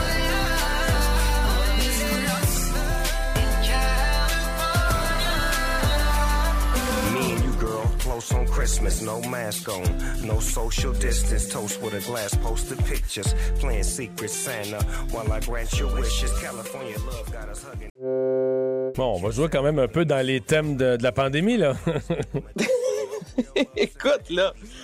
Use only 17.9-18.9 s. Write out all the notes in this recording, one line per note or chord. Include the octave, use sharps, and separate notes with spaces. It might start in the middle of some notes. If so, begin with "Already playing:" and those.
C3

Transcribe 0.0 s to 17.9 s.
Christmas, no mask on, no social distance, toast with a glass, posted pictures, playing Secret Santa while I grant your wishes. California love got us hugging.